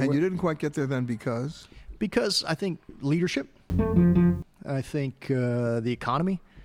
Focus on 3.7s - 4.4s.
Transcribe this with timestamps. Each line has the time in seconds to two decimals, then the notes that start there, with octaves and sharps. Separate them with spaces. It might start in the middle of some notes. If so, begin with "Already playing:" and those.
Already playing: F#1 F2 C#3
3.79 A3
3.96 F3
4.15 F3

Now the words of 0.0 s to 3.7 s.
And you didn't quite get there then because? Because I think leadership,